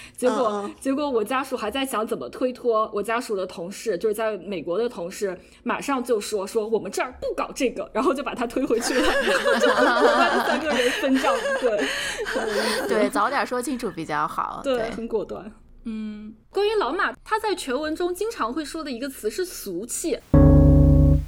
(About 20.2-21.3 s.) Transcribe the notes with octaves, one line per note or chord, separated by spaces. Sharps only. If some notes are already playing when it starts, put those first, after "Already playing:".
G#1 D#2 D3 C4 D4 C#5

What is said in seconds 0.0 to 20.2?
结果结果我家属还在想怎么推脱，我家属的同事就是在美国的同事，马上就说说我们这儿不搞这个，然后就把他推回去了，就三个人分账。对对，早点说清楚比较好。对。很果断。嗯，关于老马，他在全文中经常会说的一个词是俗气。